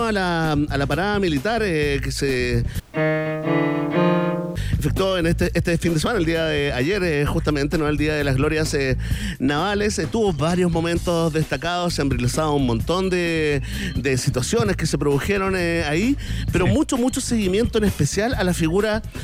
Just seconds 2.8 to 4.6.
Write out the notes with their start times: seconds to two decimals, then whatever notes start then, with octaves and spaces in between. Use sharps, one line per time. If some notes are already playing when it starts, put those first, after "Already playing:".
2.95 D#3
3.43 D3 E3
3.91 D#3 F3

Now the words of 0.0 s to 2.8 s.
A la, a la parada militar eh, que se